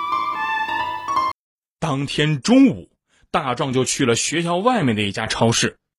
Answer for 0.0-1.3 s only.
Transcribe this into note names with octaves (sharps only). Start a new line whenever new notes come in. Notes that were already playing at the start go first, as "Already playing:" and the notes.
Already playing: B5 D6
C6
A5
A#5
B5
C#6
C6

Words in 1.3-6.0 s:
当天中午，大壮就去了学校外面的一家超市。